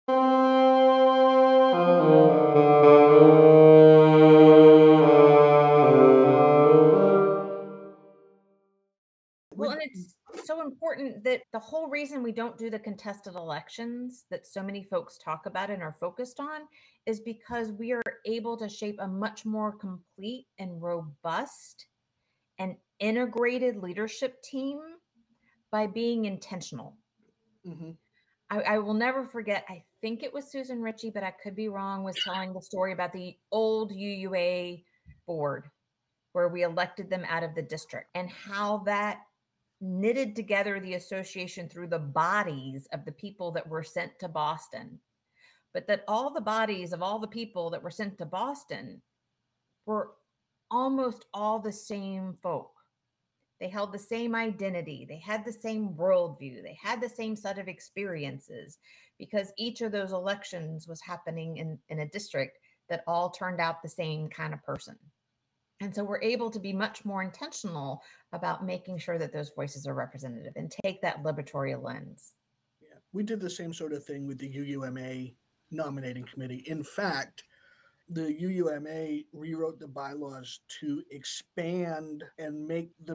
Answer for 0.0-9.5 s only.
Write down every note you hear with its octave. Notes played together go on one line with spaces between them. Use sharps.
C4
F3
D#3
D3
D3
D3
D#3
D3
C3
D3
D#3
G3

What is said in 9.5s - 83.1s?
Well, and it's so important that the whole reason we don't do the contested elections that so many folks talk about and are focused on is because we are able to shape a much more complete and robust and integrated leadership team by being intentional. Mhm. I, I will never forget. I think it was Susan Ritchie, but I could be wrong. Was telling the story about the old UUA board where we elected them out of the district and how that knitted together the association through the bodies of the people that were sent to Boston. But that all the bodies of all the people that were sent to Boston were almost all the same folk. They held the same identity. They had the same worldview. They had the same set of experiences because each of those elections was happening in, in a district that all turned out the same kind of person. And so we're able to be much more intentional about making sure that those voices are representative and take that liberatory lens. Yeah, we did the same sort of thing with the UUMA nominating committee. In fact, the UUMA rewrote the bylaws to expand and make the